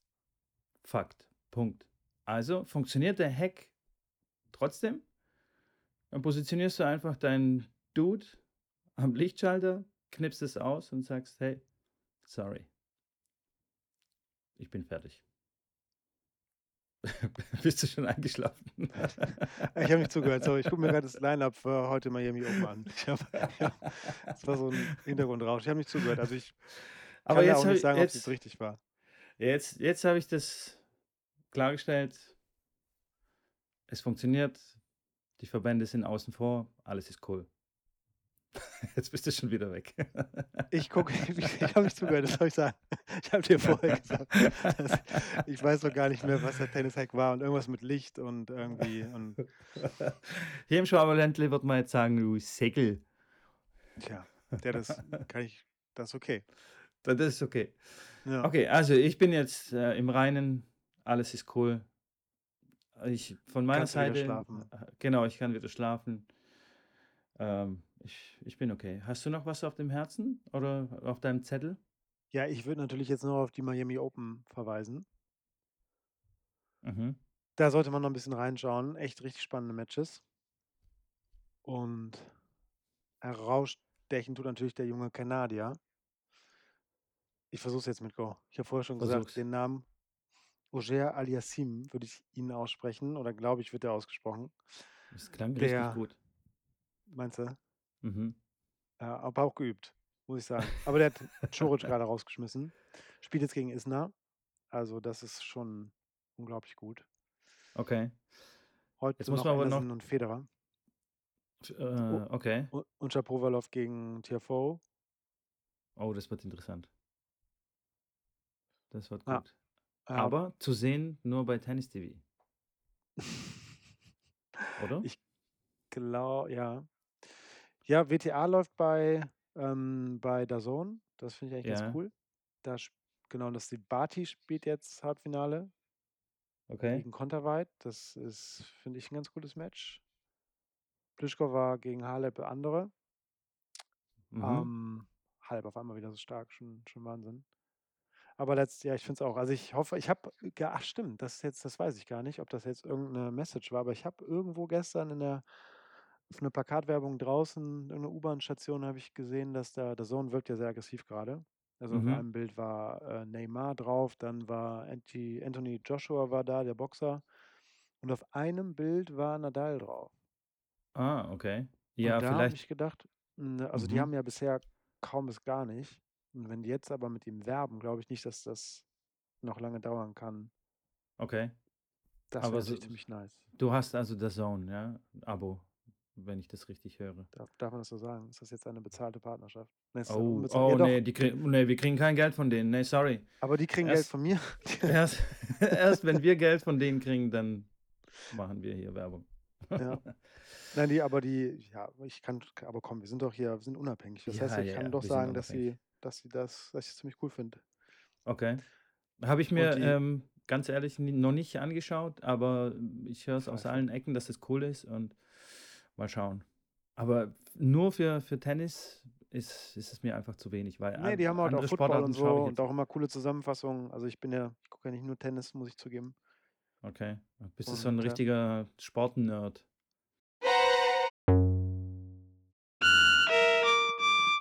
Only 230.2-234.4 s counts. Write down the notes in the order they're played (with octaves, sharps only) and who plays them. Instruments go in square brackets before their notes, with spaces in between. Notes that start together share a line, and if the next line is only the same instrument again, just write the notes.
[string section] B4 C5 F#5 A#5
[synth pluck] F#2
[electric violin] F6 F#6
A#4 E5
D6
D6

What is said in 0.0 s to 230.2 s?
Fakt. Punkt. Also funktioniert der Hack trotzdem. Dann positionierst du einfach deinen Dude am Lichtschalter, knippst es aus und sagst, hey, sorry. Ich bin fertig. Bist du schon eingeschlafen? Ich habe nicht zugehört, sorry. Ich gucke mir gerade das Line-Up für heute Miami Open an. Ich hab, ja, das war so ein Hintergrundrausch. Ich habe nicht zugehört. Also ich Aber kann ja jetzt, auch hab nicht ich- sagen, ob es richtig war. jetzt, jetzt habe ich das klargestellt. Es funktioniert. Die Verbände sind außen vor. Alles ist cool. Jetzt bist du schon wieder weg. Ich gucke, ich, habe nicht zugehört, das soll ich sagen. Ich habe dir vorher gesagt, dass, ich weiß doch gar nicht mehr, was der Tennis-Hack war und irgendwas mit Licht und irgendwie und Hier im Schwaberländle wird man jetzt sagen, du Segel. tja, der das kann ich, das ist okay. Das ist okay. Ja. Okay, also ich bin jetzt äh, im Reinen. Alles ist cool. Ich, von meiner Kannst Seite. schlafen. äh, Genau, ich kann wieder schlafen. Ähm, ich, ich bin okay. Hast du noch was auf dem Herzen oder auf deinem Zettel? Ja, ich würde natürlich jetzt noch auf die Miami Open verweisen. Mhm. Da sollte man noch ein bisschen reinschauen. Echt richtig spannende Matches. Und herausstechen tut natürlich der junge Kanadier. Ich versuche es jetzt mit Go. Ich habe vorher schon gesagt, Versuch's. den Namen Oger Aliassim würde ich ihn aussprechen oder glaube ich, wird er ausgesprochen. Das klang Der- richtig gut. Meinst du? Mhm. Äh, aber auch geübt, muss ich sagen. Aber der hat Choric gerade rausgeschmissen. Spielt jetzt gegen Isner. Also das ist schon unglaublich gut. Okay. Heute Jetzt muss noch man aber noch- und Federer. Äh, okay. Und, Shapovalov gegen Tiafoe. Oh, das wird interessant. Das wird Ja. gut. Aber zu sehen nur bei Tennis TV, oder? Ich glaube, ja. Ja, WTA läuft bei, ähm, bei DAZN Das finde ich eigentlich ganz Ja. cool. Da genau, das die Barty spielt jetzt Halbfinale Okay. gegen Konterweit. Das ist, finde ich, 'n ganz cooles Match. Pliskova gegen Halep andere. Mhm. Ähm, Halep auf einmal wieder so stark, schon schon Wahnsinn. Aber letzt ja, ich finde es auch. Also, ich hoffe ich habe ach stimmt, das jetzt das weiß ich gar nicht, ob das jetzt irgend 'ne Message war, aber ich habe irgendwo gestern in der auf 'ner Plakatwerbung draußen, irgend 'ne U-Bahn-Station habe ich gesehen, dass da DAZN wirkt ja sehr aggressiv grade. Also, auf Mhm. einem Bild war, äh, Neymar drauf, dann war Anti Anthony Joshua war da, der Boxer. Und auf einem Bild war Nadal drauf. Ah, okay. Und Ja, da habe vielleicht ich gedacht, ne, also, die Mhm. haben ja bisher kaum bis gar nicht. Und wenn die jetzt aber mit ihm werben, glaube ich nicht, dass das noch lange dauern kann. Okay. Das Aber wäre so ziemlich nice. du hast also DAZN, ja, Abo, wenn ich das richtig höre. Darf darf man das so sagen? Ist das jetzt eine bezahlte Partnerschaft? Ne, ja Oh. Ja oh doch. ne, die krieg ne, wir kriegen kein Geld von denen. Ne, sorry. Aber die kriegen Geld Erst von mir. erst erst wenn wir Geld von denen kriegen, dann machen wir hier Werbung. Ja. Nein, die aber die ja, ich kann aber komm, wir sind doch hier wir sind unabhängig. Das heißt, Ja, ich ja, kann ja, doch sagen, dass sie dass sie das dass ich das ziemlich cool finde. Okay. Habe ich mir, Und die ähm, ganz ehrlich noch nicht angeschaut, aber ich höre es aus allen Ecken, dass es cool ist und mal schauen. Aber nur für für Tennis ist ist es mir einfach zu wenig, weil Ne, an die haben halt auch Football und Sportarten schaue so und auch immer coole Zusammenfassungen. Also, ich bin ja ich gucke ja nicht nur Tennis, muss ich zugeben. Okay. Bist du so 'n Und, äh richtiger Sportnerd?